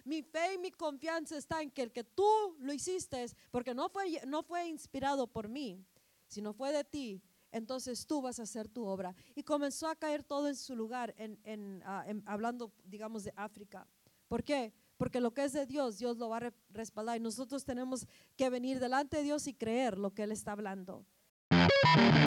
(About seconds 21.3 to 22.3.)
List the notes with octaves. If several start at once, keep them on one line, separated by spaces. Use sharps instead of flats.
F2
C#5
D#3 B5
G3 A#3
D#2 D3